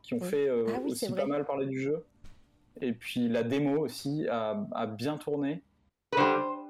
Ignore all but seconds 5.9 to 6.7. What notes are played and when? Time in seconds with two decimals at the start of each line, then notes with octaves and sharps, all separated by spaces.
6.12 B4
6.17 D3 G3 C5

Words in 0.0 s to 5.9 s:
qui ont fait euh, ah aussi pas mal parler du jeu. Et puis la démo aussi a, bien tourné.